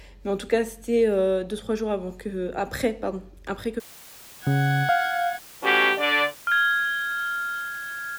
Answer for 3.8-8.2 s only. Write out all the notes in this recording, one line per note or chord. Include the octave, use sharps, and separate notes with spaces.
C#3 F#5 G#6
F5
B2 E3 A3 C#4 F#4 G4
D3 D5
F6 G#6